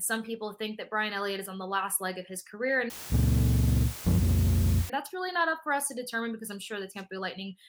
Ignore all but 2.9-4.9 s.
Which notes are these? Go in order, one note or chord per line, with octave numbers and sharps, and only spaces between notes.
C#2 A#2
B1 F#2 F3
B1 F2